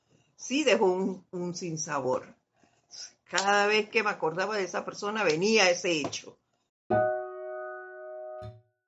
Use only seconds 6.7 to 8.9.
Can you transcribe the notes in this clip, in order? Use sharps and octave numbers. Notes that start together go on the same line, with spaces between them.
F#4 D#5 F#5